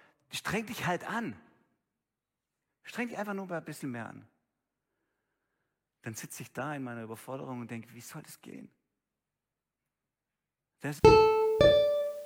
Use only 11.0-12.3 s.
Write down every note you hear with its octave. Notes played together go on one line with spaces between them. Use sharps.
A4
D5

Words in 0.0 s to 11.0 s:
streng dich halt an. Streng dich einfach nur ein bisschen mehr an. Dann sitze ich da in meiner Überforderung und denke, wie soll das gehen? Das